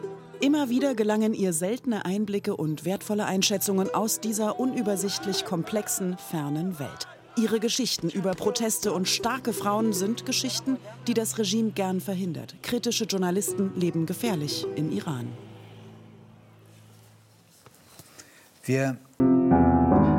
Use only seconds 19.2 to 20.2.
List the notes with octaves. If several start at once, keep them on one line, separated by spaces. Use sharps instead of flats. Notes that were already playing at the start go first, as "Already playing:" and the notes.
Already playing: C3 F3
E2
G#1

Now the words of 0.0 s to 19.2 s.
Immer wieder gelangen ihr seltene Einblicke und wertvolle Einschätzungen aus dieser unübersichtlich komplexen, fernen Welt. Ihre Geschichten über Proteste und starke Frauen sind Geschichten, die das Regime gern verhindert. Kritische Journalisten leben gefährlich im Iran. Wir